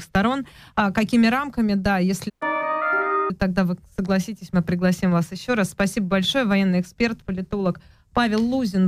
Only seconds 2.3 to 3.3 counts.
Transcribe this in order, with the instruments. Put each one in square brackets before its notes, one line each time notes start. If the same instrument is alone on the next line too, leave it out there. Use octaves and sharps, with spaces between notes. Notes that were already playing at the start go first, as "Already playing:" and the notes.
[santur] D#4 [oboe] D5
[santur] D#4 [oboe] D#5
[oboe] F5
[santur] G4
[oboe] D#5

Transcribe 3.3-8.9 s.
тогда вы согласитесь, мы пригласим вас еще раз. Спасибо большое, военный эксперт, политолог Павел Лузин